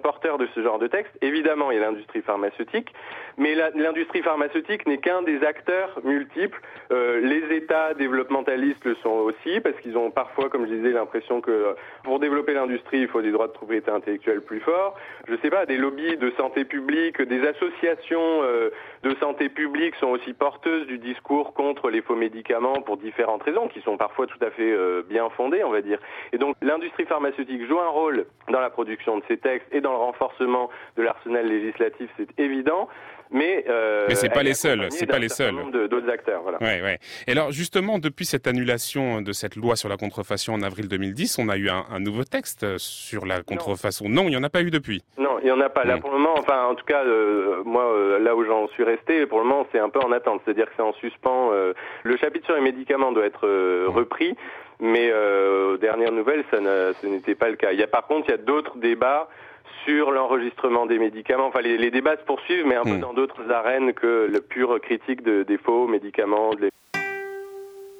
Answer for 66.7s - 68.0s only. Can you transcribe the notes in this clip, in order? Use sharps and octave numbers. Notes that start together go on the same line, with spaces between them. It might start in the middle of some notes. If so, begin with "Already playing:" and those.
G4